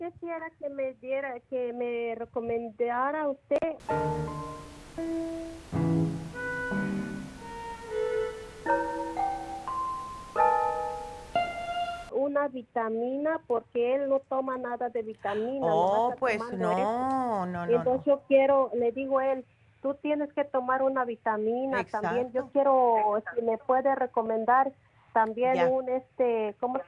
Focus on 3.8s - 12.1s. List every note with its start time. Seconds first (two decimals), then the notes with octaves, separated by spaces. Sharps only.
3.89 D#2 D3 A#4 D#5 A5
4.28 C6
4.98 E4
5.72 E2 G#2 C#3 E3
6.35 C4 B4
6.71 D#2 D3 G3
7.40 A#4
7.88 A4 B4
8.66 E4 B4 C#5 A#5
9.17 F#5 G5
9.68 C6
10.36 A#4 B4 D#5 G#5 A5
11.36 F5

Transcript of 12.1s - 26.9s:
una vitamina, porque él no toma nada de vitamina. Oh, pues no, no, no. Entonces yo quiero, le digo a él, tú tienes que tomar una vitamina también. Yo quiero, si me puede recomendar también un este como